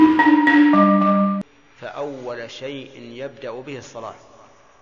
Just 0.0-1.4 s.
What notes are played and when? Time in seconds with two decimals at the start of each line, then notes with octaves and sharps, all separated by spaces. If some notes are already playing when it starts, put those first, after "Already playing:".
Already playing: D#4
0.19 D4
0.47 D4
0.73 G3
1.01 G3